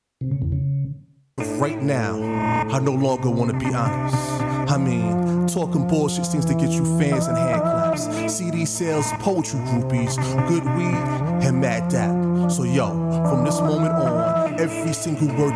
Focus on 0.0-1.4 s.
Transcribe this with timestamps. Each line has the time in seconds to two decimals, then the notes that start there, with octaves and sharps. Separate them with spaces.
0.21 C3
0.32 C#3
0.42 E2
0.52 C#3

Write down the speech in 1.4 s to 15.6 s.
of right now, I no longer want to be honest. I mean, talking bullshit seems to get you fans and hand claps. CD sales, poetry groupies, good weed, and mad dap. So yo, from this moment on, every single word